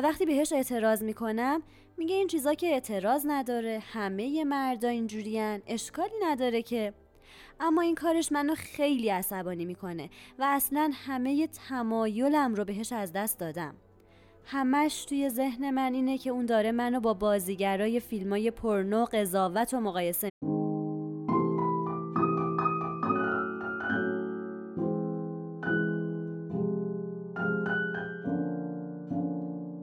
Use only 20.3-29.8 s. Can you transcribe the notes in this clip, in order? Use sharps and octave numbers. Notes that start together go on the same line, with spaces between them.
D#3 G#3 C4
C3 E3 A3 C6
B5
D6
C3 E3 A3 D#6
D6
D#6
D6
A2 F#3 A3 C#4 D#6
F#6
F6
E6
F6
F#6
A2 F#3 A3 C#4 G6
E3 G#3 C4
E3 G#3 C4 F#6
C3 F3 G#3
C3 F3 G#3 F6
F#6
G6
D3 F3 A#3 C#4
D3 F3 A#3 C#4